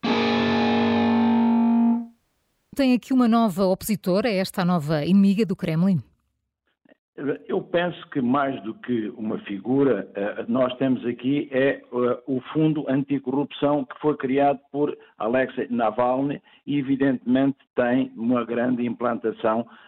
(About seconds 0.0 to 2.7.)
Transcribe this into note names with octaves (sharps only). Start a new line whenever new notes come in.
A#3 G#4 A#4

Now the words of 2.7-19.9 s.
tem aqui uma nova opositora, esta nova inimiga do Kremlin? Eu penso que mais do que uma figura, eh, nós temos aqui é eh, o Fundo Anticorrupção que foi criado por Alexei Navalny e evidentemente tem uma grande implantação